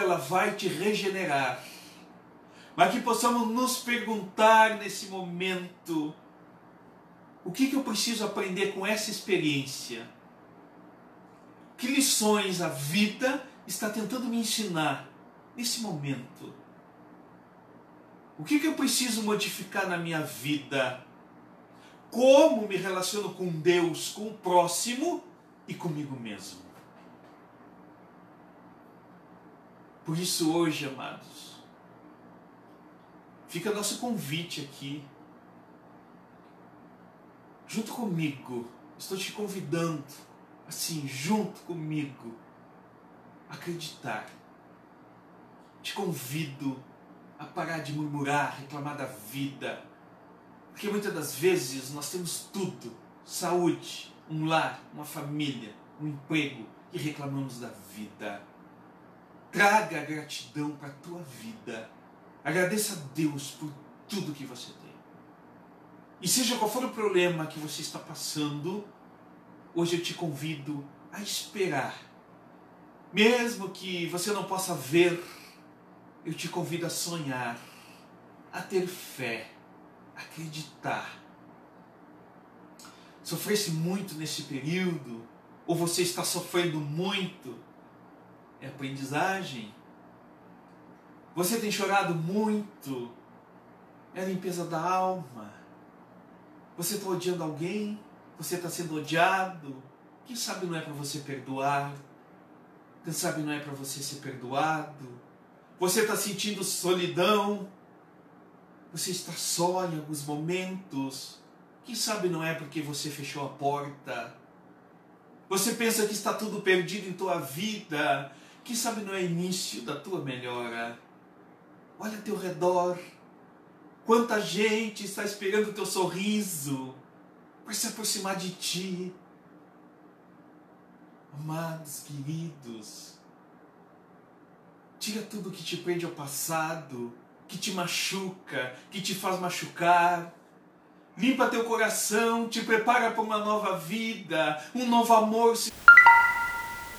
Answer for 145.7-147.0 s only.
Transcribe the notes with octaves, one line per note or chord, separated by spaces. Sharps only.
F6
B6
A#5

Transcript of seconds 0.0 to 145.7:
ela vai te regenerar. Mas que possamos nos perguntar nesse momento: o que, que eu preciso aprender com essa experiência? Que lições a vida está tentando me ensinar nesse momento? O que, que eu preciso modificar na minha vida? Como me relaciono com Deus, com o próximo e comigo mesmo? Por isso, hoje, amados, fica nosso convite aqui. Junto comigo, estou te convidando, assim, junto comigo, acreditar te convido a parar de murmurar, reclamar da vida. Porque muitas das vezes nós temos tudo: saúde, um lar, uma família, um emprego e reclamamos da vida. Traga a gratidão para a tua vida. Agradeça a Deus por tudo que você tem. E seja qual for o problema que você está passando, hoje eu te convido a esperar. Mesmo que você não possa ver eu te convido a sonhar, a ter fé, acreditar. Sofresse muito nesse período, ou você está sofrendo muito, é aprendizagem. Você tem chorado muito, é a limpeza da alma. Você está odiando alguém, você está sendo odiado. Quem sabe não é para você perdoar? Quem sabe não é para você ser perdoado? Você está sentindo solidão. Você está só em alguns momentos. Quem sabe não é porque você fechou a porta. Você pensa que está tudo perdido em tua vida. Quem sabe não é início da tua melhora. Olha ao teu redor. Quanta gente está esperando o teu sorriso para se aproximar de ti. Amados, queridos, Tira tudo que te prende ao passado, que te machuca, que te faz machucar. Limpa teu coração, te prepara para uma nova vida, um novo amor se